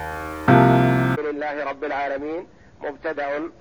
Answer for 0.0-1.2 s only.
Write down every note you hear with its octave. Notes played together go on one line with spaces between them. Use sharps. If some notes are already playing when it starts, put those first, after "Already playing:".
Already playing: D#2
C2 C3 F3 A#3